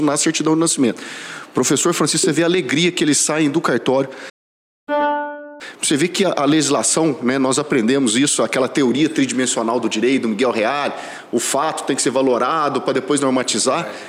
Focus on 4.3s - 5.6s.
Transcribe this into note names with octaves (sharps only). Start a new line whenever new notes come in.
D4